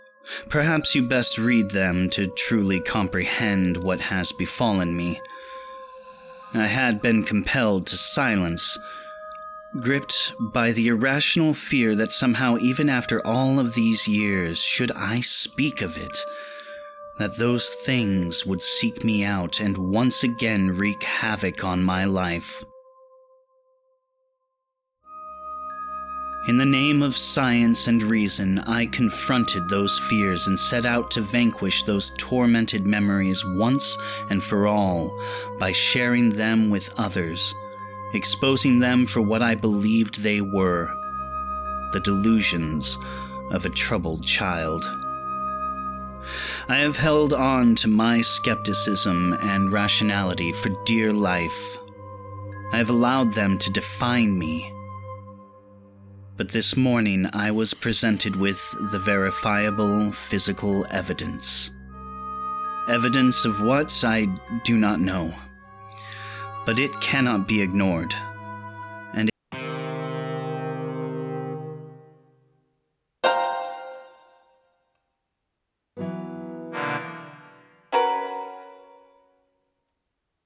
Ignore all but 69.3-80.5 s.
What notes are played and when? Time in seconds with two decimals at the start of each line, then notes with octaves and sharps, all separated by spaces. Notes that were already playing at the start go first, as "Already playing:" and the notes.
69.53 C3 D#3
73.24 C5 F5 G5 A#5
75.97 E3 F#3 B3
76.72 B2 D3 A#3
77.92 C#4 F#4 A#4 B4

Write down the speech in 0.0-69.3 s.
Perhaps you best read them to truly comprehend what has befallen me. I had been compelled to silence, gripped by the irrational fear that somehow, even after all of these years, should I speak of it, that those things would seek me out and once again wreak havoc on my life. In the name of science and reason, I confronted those fears and set out to vanquish those tormented memories once and for all by sharing them with others, exposing them for what I believed they were the delusions of a troubled child. I have held on to my skepticism and rationality for dear life. I have allowed them to define me but this morning I was presented with the verifiable physical evidence. Evidence of what I do not know. But it cannot be ignored. And